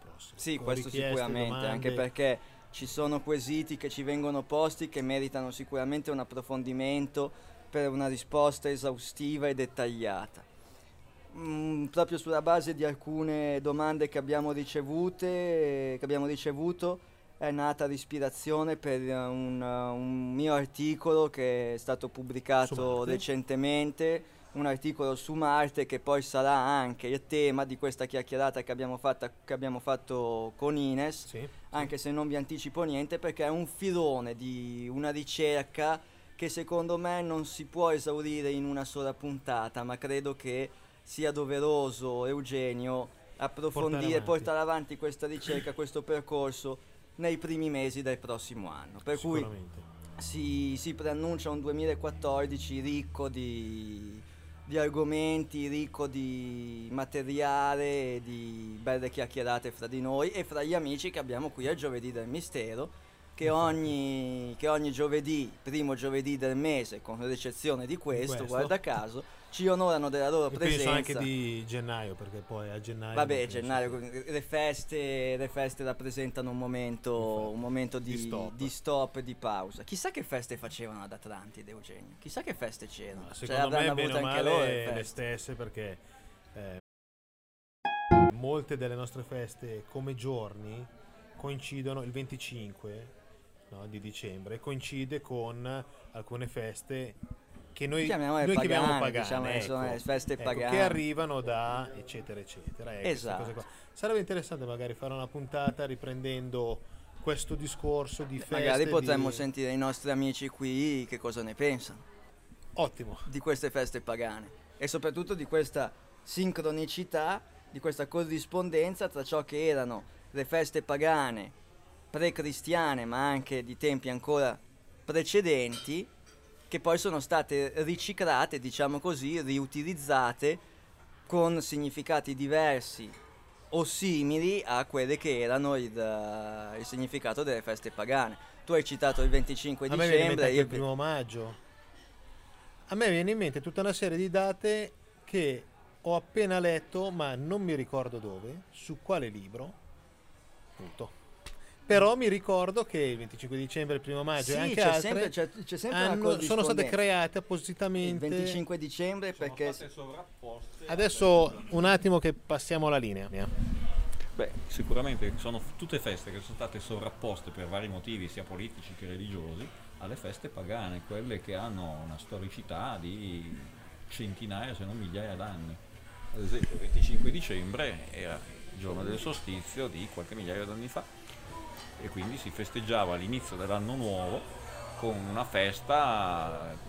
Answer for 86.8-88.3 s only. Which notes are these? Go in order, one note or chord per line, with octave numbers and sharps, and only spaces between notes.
G#5
F2 A2 E3 F4 G#5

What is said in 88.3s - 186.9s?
molte delle nostre feste come giorni coincidono il 25 no, di dicembre, coincide con alcune feste che noi, chiamiamo noi pagane, chiamiamo pagane, diciamo, ecco, sono le feste ecco, pagane. Che arrivano da eccetera eccetera. Ecco, esatto. Sarebbe interessante magari fare una puntata riprendendo questo discorso di feste. Magari potremmo di... sentire i nostri amici qui che cosa ne pensano. Ottimo. Di queste feste pagane e soprattutto di questa sincronicità, di questa corrispondenza tra ciò che erano le feste pagane pre-cristiane ma anche di tempi ancora precedenti che poi sono state riciclate, diciamo così, riutilizzate con significati diversi o simili a quelle che erano il, uh, il significato delle feste pagane. Tu hai citato il 25 a dicembre. Il primo maggio. A me viene in mente tutta una serie di date che ho appena letto, ma non mi ricordo dove, su quale libro. Punto. Però mi ricordo che il 25 dicembre, il primo maggio sì, e anche c'è altre sempre, c'è, c'è sempre hanno, sono state create appositamente. Il 25 dicembre sono perché... Adesso un attimo che passiamo la linea. Beh, sicuramente sono tutte feste che sono state sovrapposte per vari motivi, sia politici che religiosi, alle feste pagane, quelle che hanno una storicità di centinaia se non migliaia d'anni. Ad esempio il 25 dicembre era il giorno del solstizio di qualche migliaio d'anni fa e quindi si festeggiava l'inizio dell'anno nuovo con una festa,